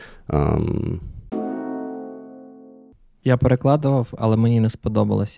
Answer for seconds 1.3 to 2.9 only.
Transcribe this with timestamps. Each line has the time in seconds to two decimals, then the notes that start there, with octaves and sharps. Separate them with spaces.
1.32 A3 C4 D#4 F#4